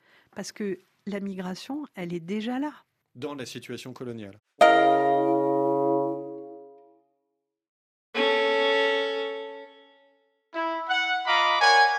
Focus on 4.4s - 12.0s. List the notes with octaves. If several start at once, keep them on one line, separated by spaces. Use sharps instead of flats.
C#3 E4 A#4 D#5 F5
C#4 A4
E4
F#5
F4 D#5 F5 A#5 B5 D6
A#4 C#5 D5 F#5 G#5